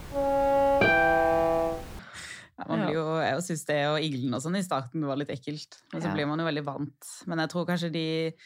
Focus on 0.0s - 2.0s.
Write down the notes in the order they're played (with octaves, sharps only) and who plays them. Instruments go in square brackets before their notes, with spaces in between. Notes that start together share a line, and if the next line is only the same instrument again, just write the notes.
[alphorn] C#4
[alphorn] E3 [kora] G5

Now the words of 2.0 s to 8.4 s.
Ja, man blir jo, jeg syns det og iglen og sånn i starten var litt ekkelt. Men så blir man jo veldig vant. Men jeg tror kanskje de